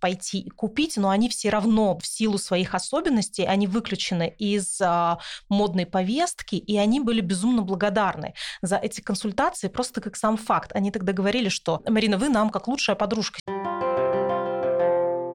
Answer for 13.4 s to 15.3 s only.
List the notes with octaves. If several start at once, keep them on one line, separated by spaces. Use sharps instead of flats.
G3
F4
C4
C3
G3
F4
C4
C3
F3